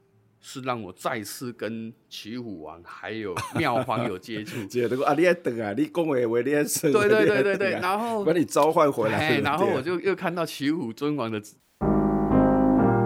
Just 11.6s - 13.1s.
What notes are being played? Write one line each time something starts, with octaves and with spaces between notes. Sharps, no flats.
G#1 G#2 G3
G#1 G#2 G3 C4 D#4
A#2 G3 A#3